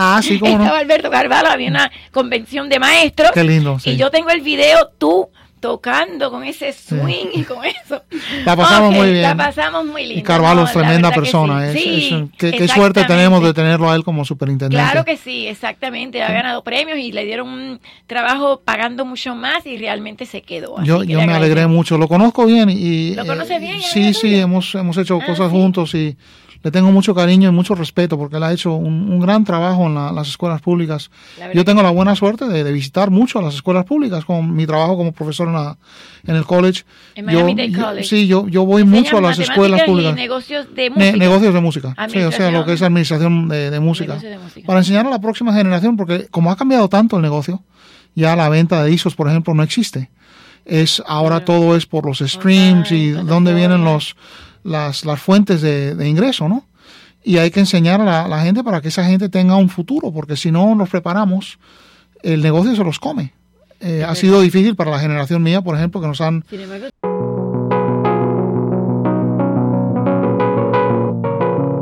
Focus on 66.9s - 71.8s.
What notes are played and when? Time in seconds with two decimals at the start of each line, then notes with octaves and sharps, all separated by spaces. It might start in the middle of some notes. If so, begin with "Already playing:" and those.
67.04 F#3 G#4 B4
67.20 B2
67.37 F#3
67.54 B2
67.71 F#3 G#4 B4
67.88 B2
68.04 F#3 F4 G#4
68.22 B2
68.38 F#3
68.55 B2
68.72 F#3
68.88 B2
69.05 F#3 D#4 F#4
69.22 B2
69.39 F#3 C#4
69.56 B2
69.73 F#3
69.90 A#2
69.96 B3
70.06 F#3 C#4
70.23 A#2 G#4 B4
70.40 F#3 G#4 B4
70.57 A#2 A#4 C#5
70.73 F#3 G#4 B4
70.90 A#2
71.07 F3
71.24 C#3 A#4 C#5
71.40 F3 G#4 B4
71.58 C#3